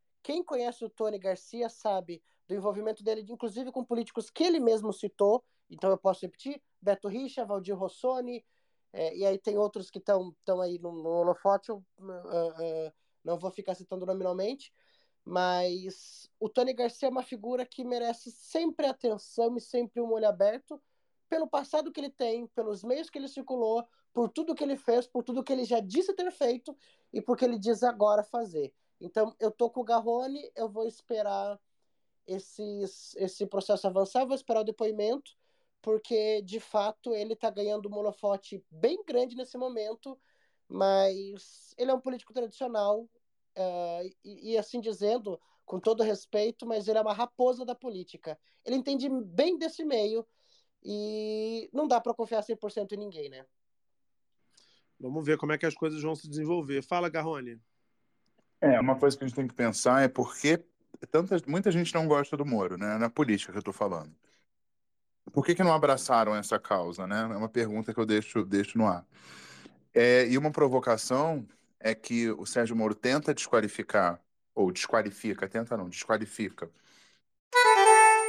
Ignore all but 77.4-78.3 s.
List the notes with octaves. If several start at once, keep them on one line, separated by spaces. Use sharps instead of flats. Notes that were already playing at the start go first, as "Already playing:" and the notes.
B4
A4
G4
A4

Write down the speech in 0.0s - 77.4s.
Quem conhece o Tony Garcia sabe do envolvimento dele, inclusive com políticos que ele mesmo citou, então eu posso repetir, Beto Richa, Valdir Rossoni, é, e aí tem outros que estão aí no, no holofote, eu, uh, uh, não vou ficar citando nominalmente, mas o Tony Garcia é uma figura que merece sempre atenção e sempre um olho aberto pelo passado que ele tem, pelos meios que ele circulou, por tudo que ele fez, por tudo que ele já disse ter feito e por que ele diz agora fazer. Então, eu tô com o Garrone, eu vou esperar esses, esse processo avançar, vou esperar o depoimento, porque de fato ele está ganhando um holofote bem grande nesse momento, mas ele é um político tradicional, uh, e, e, assim dizendo, com todo respeito, mas ele é uma raposa da política. Ele entende bem desse meio e não dá para confiar 100% em ninguém, né? Vamos ver como é que as coisas vão se desenvolver. Fala, Garrone. É, uma coisa que a gente tem que pensar é porque tanta, muita gente não gosta do Moro, né? Na política que eu estou falando. Por que, que não abraçaram essa causa, né? É uma pergunta que eu deixo, deixo no ar. É, e uma provocação é que o Sérgio Moro tenta desqualificar, ou desqualifica, tenta não, desqualifica,